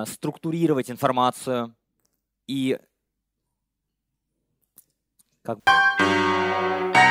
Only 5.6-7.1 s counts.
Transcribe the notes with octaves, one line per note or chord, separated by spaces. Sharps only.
G5 C6 C#6 G6
G2 F#3
C2 F#5 A#5 A#6